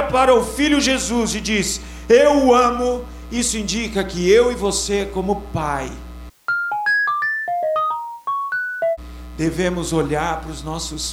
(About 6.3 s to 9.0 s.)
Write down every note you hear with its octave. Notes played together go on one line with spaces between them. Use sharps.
F6
G#5
G#6
D6
A6
F5
D#5
D#6
A#5
C#6
F#6
E5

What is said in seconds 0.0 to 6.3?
para o Filho Jesus e diz: Eu o amo, isso indica que eu e você, como pai,